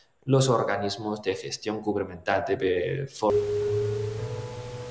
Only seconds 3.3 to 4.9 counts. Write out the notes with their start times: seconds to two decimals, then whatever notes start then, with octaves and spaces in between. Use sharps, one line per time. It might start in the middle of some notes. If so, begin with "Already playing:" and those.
Already playing: G#2
3.61 A2
4.18 B2